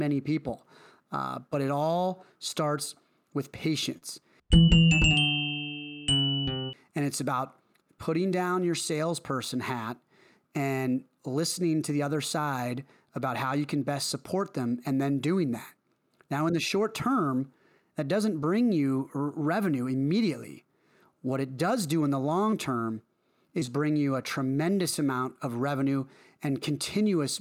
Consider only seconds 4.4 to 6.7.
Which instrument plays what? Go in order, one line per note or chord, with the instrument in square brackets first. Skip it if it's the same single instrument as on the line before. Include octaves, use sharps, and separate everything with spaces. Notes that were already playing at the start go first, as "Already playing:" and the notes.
[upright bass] E3 [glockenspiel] F#7
[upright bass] E3 [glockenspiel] F7
[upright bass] D#3 [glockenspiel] E7
[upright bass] D#3 [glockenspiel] F7
[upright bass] D3
[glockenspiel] G7
[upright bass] C#3 [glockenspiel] F#7
[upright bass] C3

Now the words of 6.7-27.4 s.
And it's about putting down your salesperson hat and listening to the other side about how you can best support them and then doing that. Now, in the short term, that doesn't bring you r- revenue immediately. What it does do in the long term is bring you a tremendous amount of revenue and continuous,